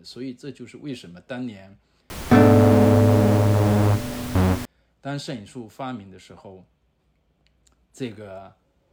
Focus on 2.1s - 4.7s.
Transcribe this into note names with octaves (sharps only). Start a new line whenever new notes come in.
G#2 B2 A3 D4
F#2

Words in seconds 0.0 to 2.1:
所以这就是为什么当年